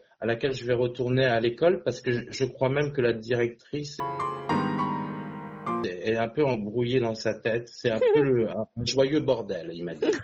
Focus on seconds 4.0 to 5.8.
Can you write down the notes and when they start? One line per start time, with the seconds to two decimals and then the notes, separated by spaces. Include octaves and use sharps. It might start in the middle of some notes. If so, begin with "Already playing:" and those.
Already playing: F2 C#3 E3 B5 C#6
4.19 C6 D6
4.49 G#2 D#3 G3 B3 D4 A#5 C6
4.78 B5 C#6
5.66 A#2 F3 C6 D6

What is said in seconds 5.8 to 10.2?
est, un peu embrouillée dans sa tête. C'est un peu le, un joyeux bordel, il m'a dit.